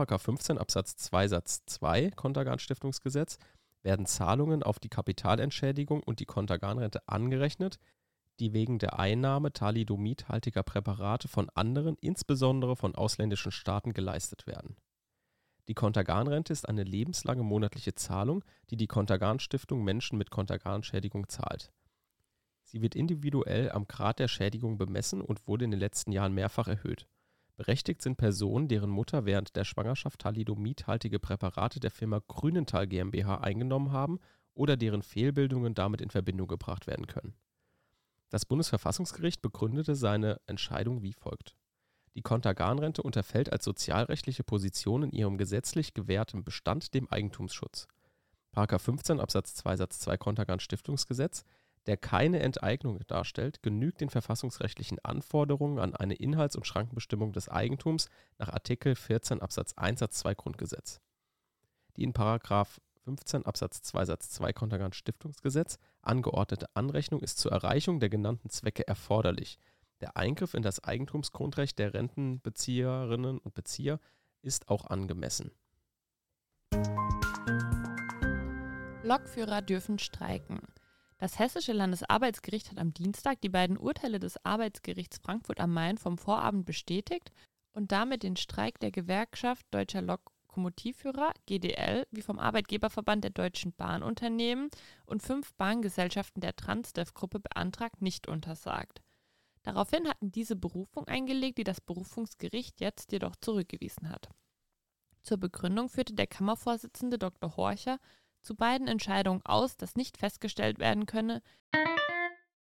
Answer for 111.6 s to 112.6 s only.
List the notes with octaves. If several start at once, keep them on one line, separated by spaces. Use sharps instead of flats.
D#4
E4
D5
F4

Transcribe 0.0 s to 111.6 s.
15 Absatz 2 Satz 2 Kontergan-Stiftungsgesetz werden Zahlungen auf die Kapitalentschädigung und die Kontergan-Rente angerechnet, die wegen der Einnahme thalidomidhaltiger Präparate von anderen, insbesondere von ausländischen Staaten, geleistet werden. Die Kontergan-Rente ist eine lebenslange monatliche Zahlung, die die Kontergan-Stiftung Menschen mit Kontergan-Schädigung zahlt. Sie wird individuell am Grad der Schädigung bemessen und wurde in den letzten Jahren mehrfach erhöht. Berechtigt sind Personen, deren Mutter während der Schwangerschaft thalidomidhaltige Präparate der Firma Grünenthal GmbH eingenommen haben oder deren Fehlbildungen damit in Verbindung gebracht werden können. Das Bundesverfassungsgericht begründete seine Entscheidung wie folgt. Die Kontergan-Rente unterfällt als sozialrechtliche Position in ihrem gesetzlich gewährten Bestand dem Eigentumsschutz.§ 15 Absatz 2 Satz 2 Kontergan-Stiftungsgesetz der keine Enteignung darstellt, genügt den verfassungsrechtlichen Anforderungen an eine Inhalts- und Schrankenbestimmung des Eigentums nach Artikel 14 Absatz 1 Satz 2 Grundgesetz. Die in§ 15 Absatz 2 Satz 2 Kontergan Stiftungsgesetz angeordnete Anrechnung ist zur Erreichung der genannten Zwecke erforderlich. Der Eingriff in das Eigentumsgrundrecht der Rentenbezieherinnen und Bezieher ist auch angemessen. Lokführer dürfen streiken. Das Hessische Landesarbeitsgericht hat am Dienstag die beiden Urteile des Arbeitsgerichts Frankfurt am Main vom Vorabend bestätigt und damit den Streik der Gewerkschaft Deutscher Lok Lokomotivführer GDL wie vom Arbeitgeberverband der deutschen Bahnunternehmen und fünf Bahngesellschaften der Transdev-Gruppe beantragt, nicht untersagt. Daraufhin hatten diese Berufung eingelegt, die das Berufungsgericht jetzt jedoch zurückgewiesen hat. Zur Begründung führte der Kammervorsitzende Dr. Horcher zu beiden Entscheidungen aus, dass nicht festgestellt werden könne,